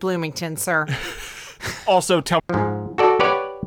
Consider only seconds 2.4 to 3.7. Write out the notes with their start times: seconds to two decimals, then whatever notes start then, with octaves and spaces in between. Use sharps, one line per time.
2.49 G#2 F3
2.98 F#4 A4 D5
3.20 G4 B4 C#5 D5 F#5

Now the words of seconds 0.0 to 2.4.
Bloomington, sir. Also, tell